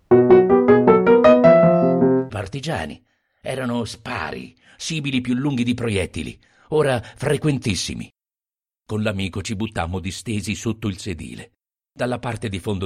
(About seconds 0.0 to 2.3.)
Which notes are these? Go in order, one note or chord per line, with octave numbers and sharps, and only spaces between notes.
B2 F#4
F#3 F#4
B3 G4
B2 G#4
F#3 A4
B3 A#4
B3 D#5
F3 E5
F3
C3
C3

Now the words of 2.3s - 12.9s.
partigiani. Erano spari, sibili più lunghi di proiettili, ora frequentissimi. Con l'amico ci buttammo distesi sotto il sedile. Dalla parte di fondo